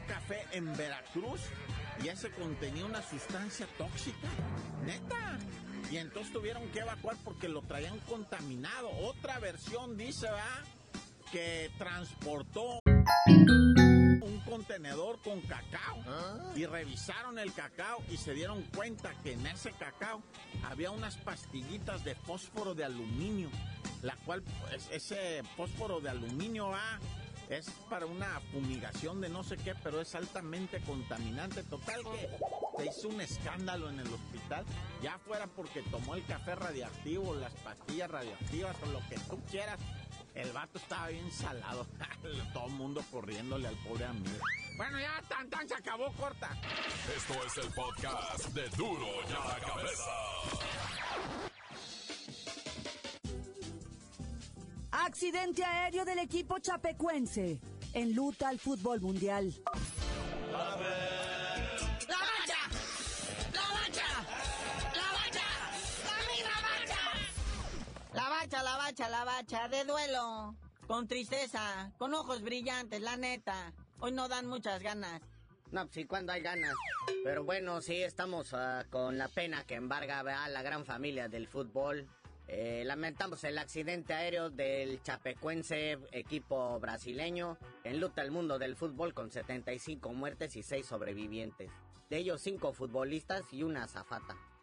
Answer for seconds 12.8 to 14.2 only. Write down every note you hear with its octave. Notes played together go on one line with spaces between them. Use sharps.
C#2 F#2 B2
F5 G#5 A5 B5
A2 C3 E3 F#3 C#4 D#4
D#2 B3 G6
F2 C3 B3 F#4 G#5 A6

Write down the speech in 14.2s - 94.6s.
un contenedor con cacao ah. y revisaron el cacao y se dieron cuenta que en ese cacao había unas pastillitas de fósforo de aluminio, la cual pues, ese fósforo de aluminio va es para una fumigación de no sé qué, pero es altamente contaminante. Total que se hizo un escándalo en el hospital, ya fuera porque tomó el café radiactivo, las pastillas radioactivas o lo que tú quieras. El vato estaba bien salado. Todo el mundo corriéndole al pobre amigo. Bueno, ya tan tan se acabó corta. Esto es el podcast de Duro ya la cabeza. Accidente aéreo del equipo chapecuense. En luta al fútbol mundial. ¡La bacha, la bacha, de duelo. Con tristeza, con ojos brillantes, la neta. Hoy no dan muchas ganas. No, pues sí, cuando hay ganas. Pero bueno, sí, estamos ah, con la pena que embarga a la gran familia del fútbol. Eh, lamentamos el accidente aéreo del chapecuense equipo brasileño en luta el mundo del fútbol con 75 muertes y 6 sobrevivientes. De ellos 5 futbolistas y una zafata.